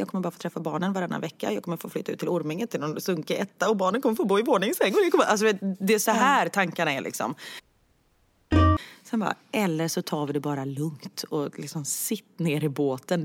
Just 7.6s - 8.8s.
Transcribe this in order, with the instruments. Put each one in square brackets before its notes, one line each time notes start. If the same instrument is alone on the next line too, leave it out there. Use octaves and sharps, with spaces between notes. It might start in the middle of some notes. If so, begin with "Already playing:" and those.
[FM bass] F2 [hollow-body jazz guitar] D#4 D5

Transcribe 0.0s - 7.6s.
Jag kommer bara få träffa barnen varannan vecka. Jag kommer få flytta ut till Orminge till någon sunkig etta och barnen kommer få bo i våningssäng. Kommer, alltså, det är så här tankarna är liksom.